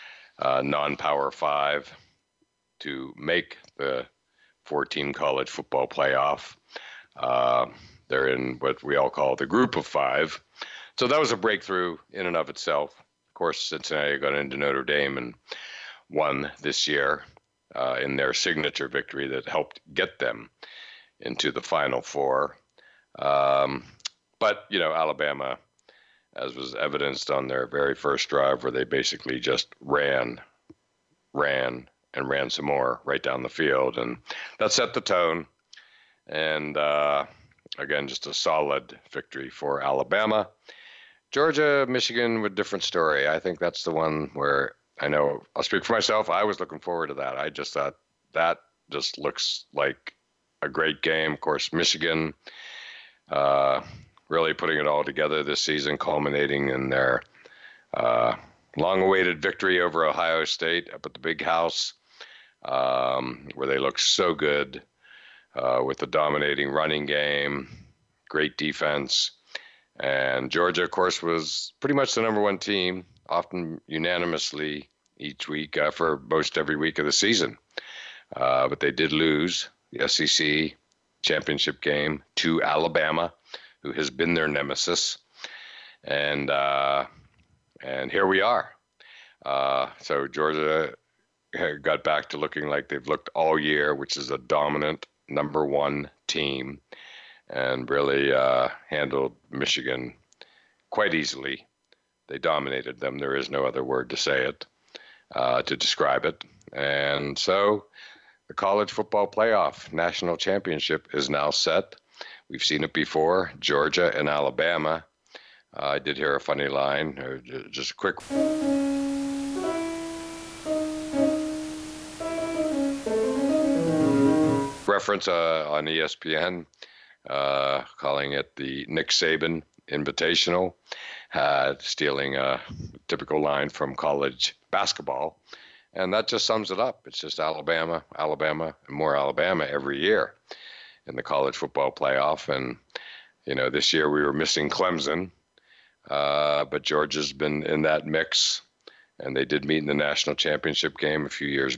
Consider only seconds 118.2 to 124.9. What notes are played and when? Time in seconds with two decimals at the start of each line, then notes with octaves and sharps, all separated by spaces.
118.30 C#4
118.35 D#4
118.61 C#4
119.56 F#4
119.63 E4
120.65 D#4
121.13 C#4
121.17 D#4
122.20 E4
122.37 E4
122.55 D#4
122.72 C#4
123.06 A3
123.23 C4
123.35 C#4
123.49 D#4
123.61 C#4
123.75 E3
123.87 D#3
124.00 C#3
124.13 C#3
124.25 D#3
124.43 C#3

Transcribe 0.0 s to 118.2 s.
uh, non-power five to make the four-team college football playoff. Uh, they're in what we all call the group of five. So that was a breakthrough in and of itself. Of course, Cincinnati got into Notre Dame and won this year uh, in their signature victory that helped get them into the Final Four. Um, but, you know, Alabama, as was evidenced on their very first drive, where they basically just ran, ran, and ran some more right down the field. And that set the tone. And, uh, again, just a solid victory for Alabama. Georgia, Michigan, with different story. I think that's the one where I know I'll speak for myself. I was looking forward to that. I just thought that just looks like a great game. Of course, Michigan uh, really putting it all together this season, culminating in their uh, long-awaited victory over Ohio State up at the Big House, um, where they look so good uh, with the dominating running game, great defense. And Georgia, of course, was pretty much the number one team, often unanimously each week uh, for most every week of the season. Uh, but they did lose the SEC championship game to Alabama, who has been their nemesis. And uh, and here we are. Uh, so Georgia got back to looking like they've looked all year, which is a dominant number one team, and really uh, handled Michigan quite easily. They dominated them. There is no other word to say it, uh, to describe it. And so the college football playoff national championship is now set. We've seen it before Georgia and Alabama. Uh, I did hear a funny line, just a quick